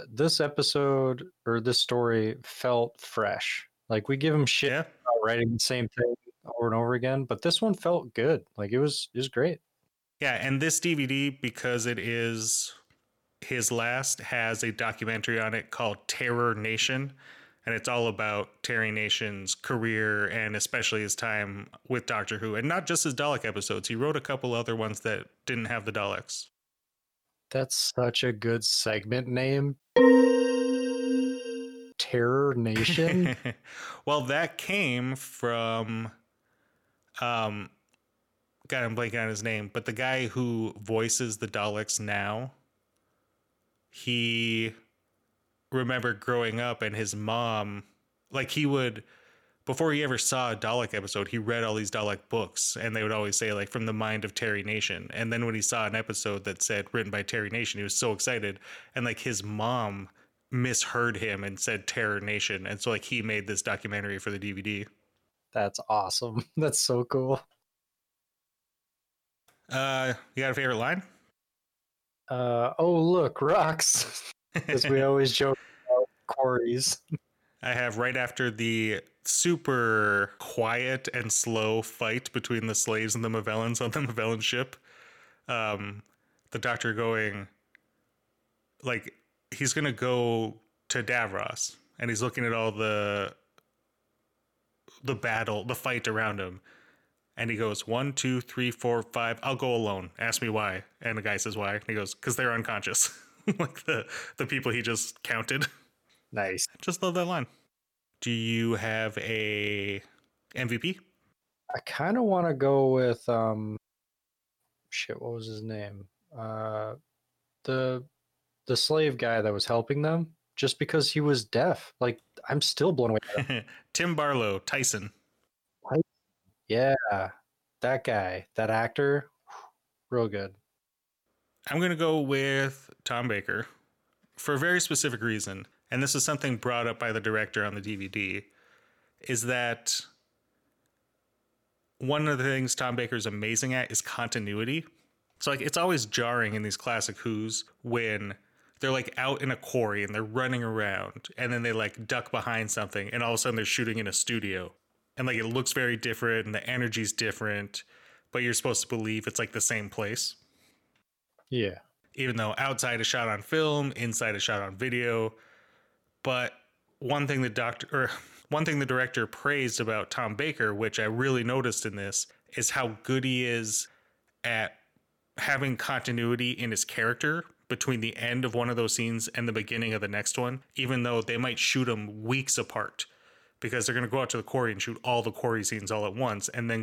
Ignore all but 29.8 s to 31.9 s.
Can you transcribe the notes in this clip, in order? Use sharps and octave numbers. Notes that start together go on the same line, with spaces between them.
C4 A#4 B4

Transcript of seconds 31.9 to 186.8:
Terror Nation. well, that came from, um, God, I'm blanking on his name, but the guy who voices the Daleks now, he remembered growing up and his mom, like he would before he ever saw a Dalek episode, he read all these Dalek books, and they would always say like from the mind of Terry Nation. And then when he saw an episode that said written by Terry Nation, he was so excited, and like his mom misheard him and said Terror Nation, and so like he made this documentary for the DVD. That's awesome. That's so cool. Uh, you got a favorite line? Uh, oh look, rocks. Because we always joke about quarries. I have right after the super quiet and slow fight between the slaves and the Movellans on the Movellan ship. Um, the doctor going, like, he's going to go to Davros and he's looking at all the the battle, the fight around him. And he goes, one, two, three, four, five. I'll go alone. Ask me why. And the guy says why. And he goes, because they're unconscious. like the the people he just counted. Nice. Just love that line. Do you have a MVP? I kind of want to go with um shit, what was his name? Uh the the slave guy that was helping them just because he was deaf. Like I'm still blown away. Tim Barlow, Tyssan. Yeah. That guy, that actor, real good. I'm going to go with Tom Baker for a very specific reason and this is something brought up by the director on the DVD, is that one of the things Tom Baker's amazing at is continuity. So like it's always jarring in these classic Who's when they're like out in a quarry and they're running around and then they like duck behind something and all of a sudden they're shooting in a studio. And like it looks very different and the energy's different, but you're supposed to believe it's like the same place. Yeah. Even though outside is shot on film, inside is shot on video, but one thing the doctor or one thing the director praised about Tom Baker, which I really noticed in this, is how good he is at having continuity in his character between the end of one of those scenes and the beginning of the next one, even though they might shoot them weeks apart because they're going to go out to the quarry and shoot all the quarry scenes all at once and then